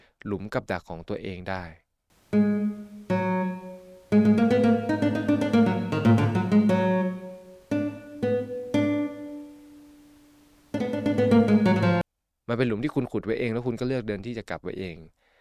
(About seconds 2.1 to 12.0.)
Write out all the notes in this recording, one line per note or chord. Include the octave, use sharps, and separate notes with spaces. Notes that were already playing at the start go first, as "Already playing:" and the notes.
G#3
F#3
G#3
G#3
A#3
B3
A#3
D#4
D4
D#4
D4
D4
A#3
F#3
D#3
A#2
D3
F#3
G#3
F#3
D4
B3
D4
D4
B3
D4
D4
B3
A#3
G#3
F#3
F#3
F3